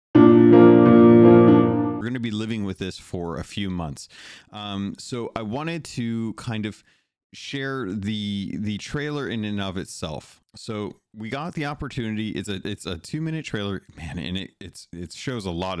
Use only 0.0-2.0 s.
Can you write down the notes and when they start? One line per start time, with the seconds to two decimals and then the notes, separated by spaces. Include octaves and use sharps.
0.15 A#2 D4
0.50 F3 A#3
0.86 A#2
1.22 F3 A#3
1.48 D4